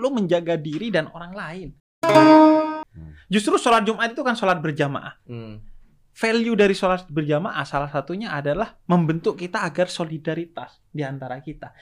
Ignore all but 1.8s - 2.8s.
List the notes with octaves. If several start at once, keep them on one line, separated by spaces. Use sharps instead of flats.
E4
G#3
D#4